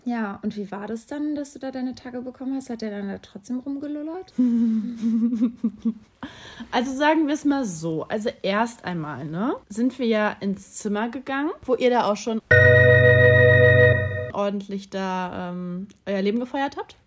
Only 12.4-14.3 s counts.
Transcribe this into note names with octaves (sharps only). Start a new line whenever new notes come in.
G2 B2 B4 D#5 A#6